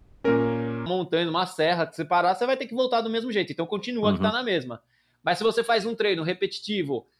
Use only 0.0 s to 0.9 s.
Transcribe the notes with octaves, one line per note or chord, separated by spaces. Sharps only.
A#2 A#3 C#4 A#4